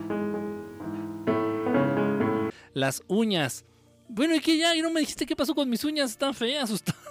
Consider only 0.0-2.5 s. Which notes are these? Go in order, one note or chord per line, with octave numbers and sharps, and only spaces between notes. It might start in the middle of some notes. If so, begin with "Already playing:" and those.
Already playing: G#2 E3
G#3
G#3
G#2 E3
A2 A3
B3
G#2 C#3 E3 C#4
G#3
A2 A3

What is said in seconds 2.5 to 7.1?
Las uñas. Bueno, ¿y qué ya? ¿Y no me dijiste qué pasó con mis uñas? ¿Están feas o